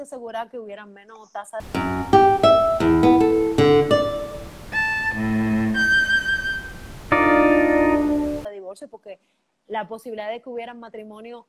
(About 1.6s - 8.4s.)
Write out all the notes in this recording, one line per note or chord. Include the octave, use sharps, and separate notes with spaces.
F#2
G4
E5
E2
B3
A4
D3
D5
A5
A2
G6
D2 D4 D#4 F4 D5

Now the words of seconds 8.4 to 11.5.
de divorcio, porque la posibilidad de que hubiera matrimonio